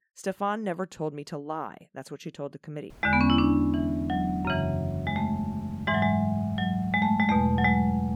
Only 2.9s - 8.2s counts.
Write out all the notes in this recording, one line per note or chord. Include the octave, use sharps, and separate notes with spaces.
E2 D3 G#3
B3
C#4
E4
D4
E3
F#3
F#2 C#3 E3
G#3
A3
G#2 E3 G#3
F#3
G#3
F#3
G#3
A3
G#3
E2 B2 A3
F#3
G#3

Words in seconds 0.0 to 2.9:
Stefan never told me to lie. That's what she told the committee.